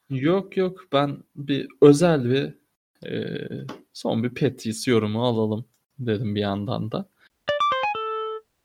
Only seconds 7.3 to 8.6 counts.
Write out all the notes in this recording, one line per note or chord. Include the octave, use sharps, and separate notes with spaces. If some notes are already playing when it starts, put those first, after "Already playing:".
D5
D6
C5
G#5
A4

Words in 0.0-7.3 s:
Yok yok ben bir özel bir e, son bir Patriots yorumu alalım dedim bir yandan da.